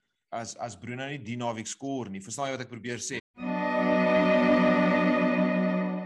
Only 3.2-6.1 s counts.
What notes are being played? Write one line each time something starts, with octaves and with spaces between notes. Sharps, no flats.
F#3 B3 D4 D#5